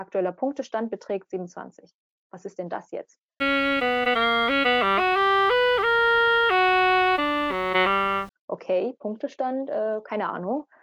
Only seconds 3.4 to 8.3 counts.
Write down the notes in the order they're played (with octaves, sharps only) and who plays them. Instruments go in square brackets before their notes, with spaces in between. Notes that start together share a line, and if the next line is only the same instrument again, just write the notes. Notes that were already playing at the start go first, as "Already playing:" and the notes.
Already playing: [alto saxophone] C#4
B3
B3
A#3
C#4
B3
G3
F#4
G4
B4
G4
A#4
F#4
D4
F#3
F#3
G3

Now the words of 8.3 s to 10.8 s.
Okay, Punktestand, äh, keine Ahnung.